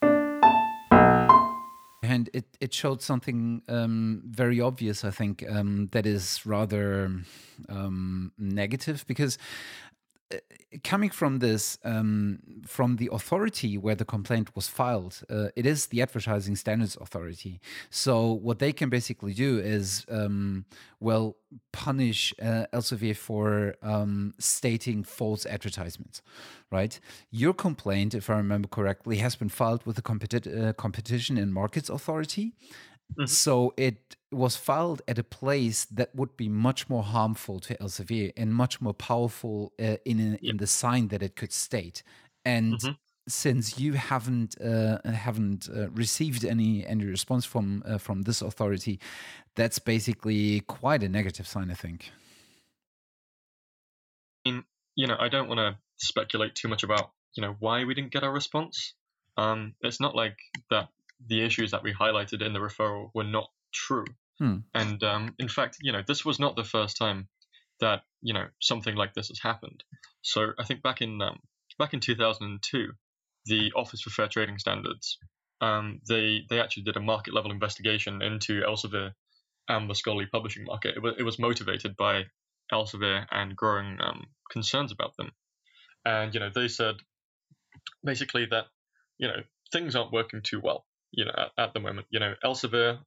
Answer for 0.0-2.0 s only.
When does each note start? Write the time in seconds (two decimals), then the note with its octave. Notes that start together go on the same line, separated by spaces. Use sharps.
0.02 D4
0.43 A5
0.91 B1
1.29 C6